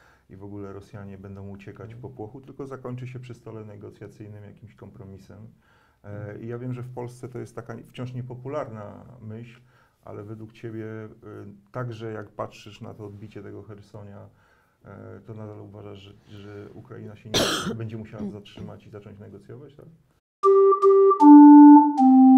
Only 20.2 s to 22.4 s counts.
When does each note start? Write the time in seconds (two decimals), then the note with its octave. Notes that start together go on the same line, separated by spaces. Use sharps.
20.44 G4
20.83 G4
21.21 D4
21.99 C4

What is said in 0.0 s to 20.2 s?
i w ogóle Rosjanie będą uciekać w popłochu, tylko zakończy się przy stole negocjacyjnym jakimś kompromisem. E, I ja wiem, że w Polsce to jest taka wciąż niepopularna myśl, ale według Ciebie, e, także jak patrzysz na to odbicie tego Hersonia, to nadal uważasz, że, że Ukraina się nie będzie musiała zatrzymać i zacząć negocjować, tak?